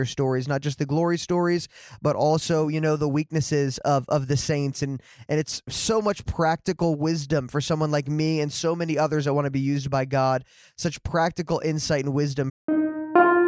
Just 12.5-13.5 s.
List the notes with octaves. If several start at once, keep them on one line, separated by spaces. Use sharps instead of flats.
D#4
F4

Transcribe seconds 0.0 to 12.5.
stories, not just the glory stories, but also, you know, the weaknesses of, of the saints. And, and it's so much practical wisdom for someone like me and so many others that want to be used by God. Such practical insight and wisdom